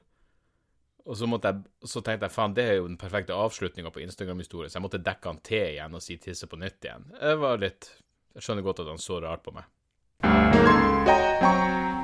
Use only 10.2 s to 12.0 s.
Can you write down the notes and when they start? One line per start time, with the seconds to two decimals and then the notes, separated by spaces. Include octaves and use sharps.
10.23 G1 D2 G3
10.51 G1 F#3 G#3 A#3 D#4
10.66 C#2 A4 C6 G#6
11.06 F#4 C#5 D#5 G5 A#5
11.41 F#3 C4 G5 A#5 C#6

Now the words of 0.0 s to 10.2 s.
Og så, jeg, så, tenkte jeg faen, det er jo den perfekte avslutninga på Instagram-historien, så jeg måtte dekke han til igjen og si tisse på nytt igjen. Det var litt Jeg skjønner godt at han så rart på meg.